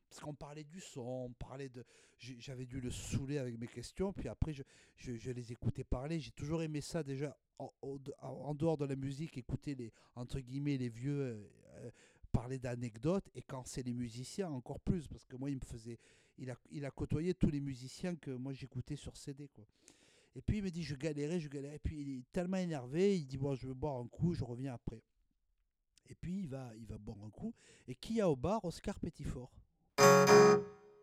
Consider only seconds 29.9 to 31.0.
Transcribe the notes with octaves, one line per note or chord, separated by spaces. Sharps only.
C#3 F#3 C#4
C#2 C#3 F#3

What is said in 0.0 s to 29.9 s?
Parce qu'on parlait du son, on parlait de. J'avais dû le saouler avec mes questions, puis après je, je, les écoutais parler. J'ai toujours aimé ça déjà en, dehors de la musique, écouter les entre guillemets les vieux euh, euh, parler d'anecdotes, et quand c'est les musiciens encore plus, parce que moi il me faisait, il a, il a côtoyé tous les musiciens que moi j'écoutais sur CD quoi. Et puis il me dit je galérais, je galérais, et puis il est tellement énervé, il dit bon je vais boire un coup, je reviens après. Et puis il va, il va boire un coup. Et qui a au bar? Oscar Petitfort.